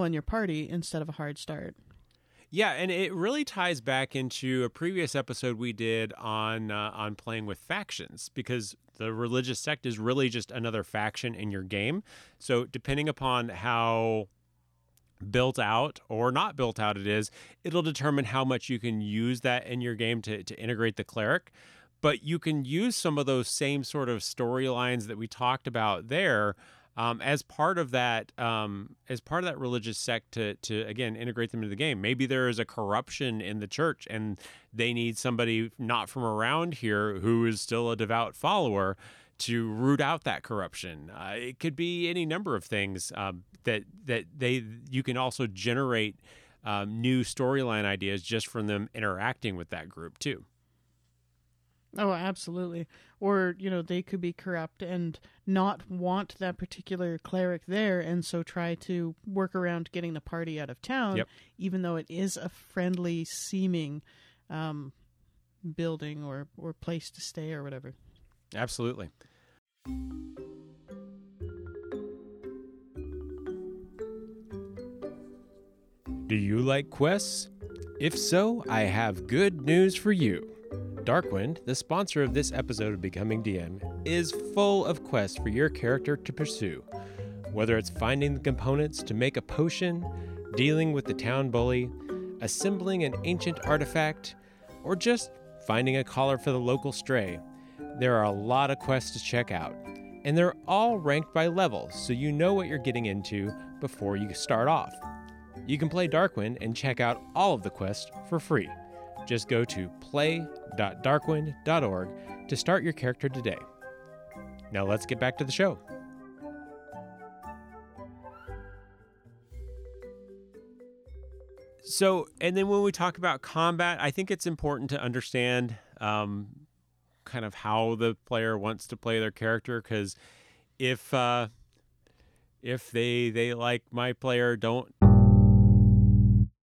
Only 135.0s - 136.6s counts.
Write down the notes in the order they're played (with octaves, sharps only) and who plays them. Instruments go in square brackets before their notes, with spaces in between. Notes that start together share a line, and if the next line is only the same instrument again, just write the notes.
[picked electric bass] A#1 G2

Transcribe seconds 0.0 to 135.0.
on your party instead of a hard start. Yeah, and it really ties back into a previous episode we did on uh, on playing with factions because the religious sect is really just another faction in your game. So depending upon how built out or not built out it is, it'll determine how much you can use that in your game to, to integrate the cleric but you can use some of those same sort of storylines that we talked about there um, as part of that um, as part of that religious sect to to again integrate them into the game. Maybe there is a corruption in the church and they need somebody not from around here who is still a devout follower to root out that corruption. Uh, it could be any number of things um, that that they you can also generate um, new storyline ideas just from them interacting with that group too. Oh, absolutely. Or, you know, they could be corrupt and not want that particular cleric there and so try to work around getting the party out of town, yep. even though it is a friendly seeming um, building or, or place to stay or whatever. Absolutely. Do you like quests? If so, I have good news for you. Darkwind, the sponsor of this episode of Becoming DM, is full of quests for your character to pursue. Whether it's finding the components to make a potion, dealing with the town bully, assembling an ancient artifact, or just finding a collar for the local stray, there are a lot of quests to check out. And they're all ranked by level, so you know what you're getting into before you start off. You can play Darkwind and check out all of the quests for free. Just go to play.darkwind.org to start your character today. Now let's get back to the show. So, and then when we talk about combat, I think it's important to understand um, kind of how the player wants to play their character because if uh, if they they like my player don't